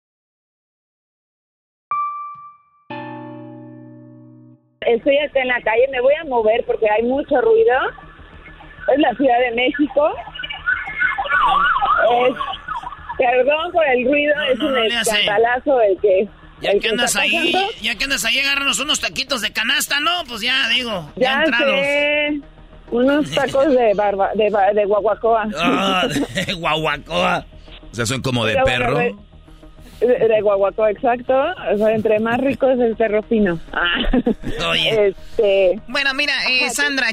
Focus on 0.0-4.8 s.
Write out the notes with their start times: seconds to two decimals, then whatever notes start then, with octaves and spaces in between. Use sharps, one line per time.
1.91 D6
2.90 B2 D#4 F4 D5 G#5 A5